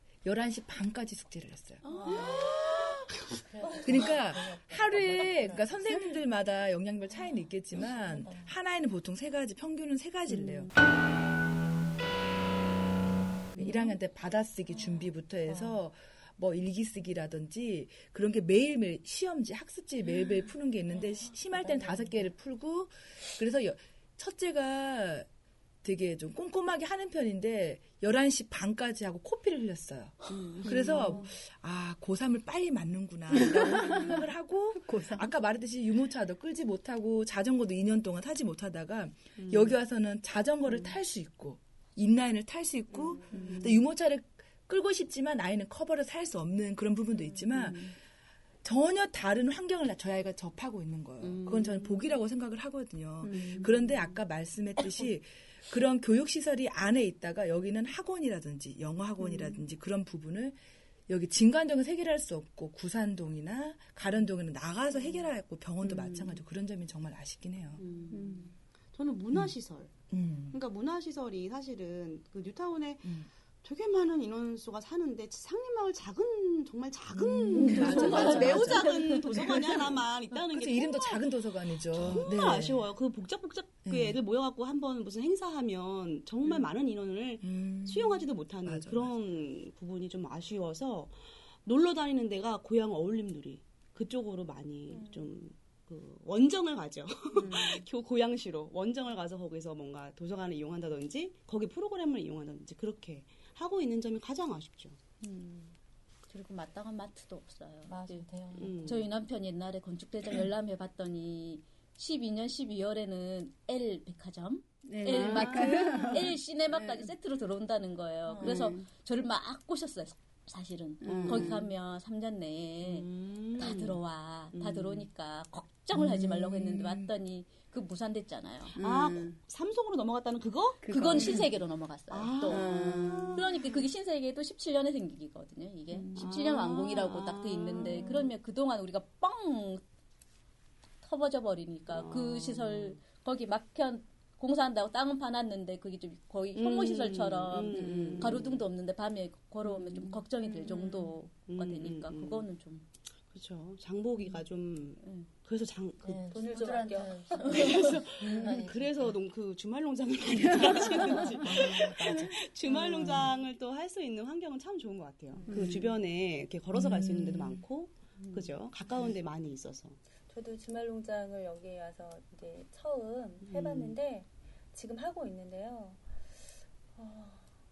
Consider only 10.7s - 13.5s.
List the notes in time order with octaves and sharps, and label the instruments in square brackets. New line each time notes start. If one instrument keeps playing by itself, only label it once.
[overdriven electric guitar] E2 [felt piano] F#6
[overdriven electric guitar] F#2 B4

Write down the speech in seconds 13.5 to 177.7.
1학년 때 받아쓰기 준비부터 해서 뭐 일기 쓰기라든지 그런 게 매일매일 시험지 학습지 매일매일 푸는 게 있는데 시- 심할 때는 다섯 개를 풀고 그래서 여- 첫째가 되게 좀 꼼꼼하게 하는 편인데 11시 반까지 하고 코피를 흘렸어요. 그래서 아 고3을 빨리 맞는구나. 생각을 하고 아까 말했듯이 유모차도 끌지 못하고 자전거도 2년 동안 타지 못하다가 여기 와서는 자전거를 탈수 있고 인라인을 탈 수 있고 근데 유모차를 끌고 싶지만 아이는 커버를 살 수 없는 그런 부분도 있지만 전혀 다른 환경을 저희 아이가 접하고 있는 거예요. 그건 저는 복이라고 생각을 하거든요. 그런데 아까 말씀했듯이 그런 교육시설이 안에 있다가 여기는 학원이라든지 영어 학원이라든지 그런 부분을 여기 진관동에서 해결할 수 없고 구산동이나 가련동에는 나가서 해결하고 병원도 마찬가지고 그런 점이 정말 아쉽긴 해요. 저는 문화시설. 음. 그러니까 문화시설이 사실은 그 뉴타운에 음. 되게 많은 인원수가 사는데 상림마을 작은 정말 작은 음, 도서관, 맞아, 매우 맞아. 작은 도서관이 하나만 있다는 그래서 게 이름도 정말 작은 도서관이죠. 정말 네. 아쉬워요. 그 복잡복잡 그 네. 애들 모여갖고 한번 무슨 행사하면 정말 많은 인원을 음. 수용하지도 못하는 맞아, 그런 부분이 좀 아쉬워서 놀러 다니는 데가 고향 어울림놀이 그쪽으로 많이 음. 좀. 그 원정을 가죠. 교 고양시로 원정을 가서 거기서 뭔가 도서관을 이용한다든지 거기 프로그램을 이용한다든지 그렇게 하고 있는 점이 가장 아쉽죠. 그리고 마땅한 마트도 없어요. 맞아, 네. 음. 저희 남편 옛날에 건축대장 열람해 봤더니 12년 12월에는 L 백화점, 네. L 마트, 아, L 시네마까지 세트로 들어온다는 거예요. 그래서 저를 막 꼬셨어요. 사실은 거기 가면 3년 내에 음. 다 들어와, 다 들어오니까 걱정을 하지 말라고 했는데 왔더니 그 무산됐잖아요. 아 삼성으로 넘어갔다는 그거? 그건 신세계로 넘어갔어요. 아. 또 그러니까 그게 신세계도 17년에 생기거든요. 이게 17년 아. 완공이라고 딱 돼 있는데 그러면 그동안 우리가 뻥 터버져 버리니까 아. 그 시설 거기 막혀 공사한다고 땅은 파놨는데 그게 좀 거의 혐오 시설처럼 음, 음. 가로등도 없는데 밤에 걸어오면 좀 걱정이 될 정도가 음, 되니까 음, 음. 그거는 좀 그렇죠. 장보기가 좀 그래서 장그 네, 돈을 좀 친구들한테 그래서 많이 그래서 농, 그 주말 농장을 많이 하시는지 주말 농장을 또 할 수 있는 환경은 참 좋은 것 같아요. 그 주변에 이렇게 걸어서 갈 수 있는 데도 많고 그죠? 가까운 데 많이 있어서 저도 주말 농장을 여기에 와서 이제 처음 해봤는데 지금 하고 있는데요. 어,